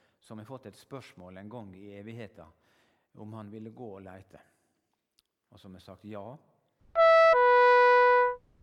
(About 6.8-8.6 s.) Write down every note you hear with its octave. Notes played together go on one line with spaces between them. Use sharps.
E5
B4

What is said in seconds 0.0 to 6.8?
som har fått et spørsmål en gang i evigheten om han ville gå og leite. Og som har sagt 'Ja,